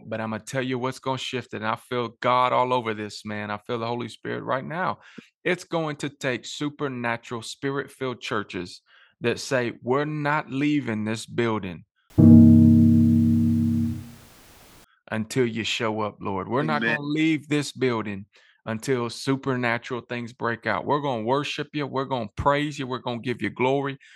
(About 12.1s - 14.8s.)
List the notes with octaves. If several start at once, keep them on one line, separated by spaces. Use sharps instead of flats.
G2 C3 E3 A#3 D#4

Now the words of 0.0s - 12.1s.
But I'm gonna tell you what's gonna shift it. And I feel God all over this, man. I feel the Holy Spirit right now. It's going to take supernatural, spirit-filled churches that say, We're not leaving this building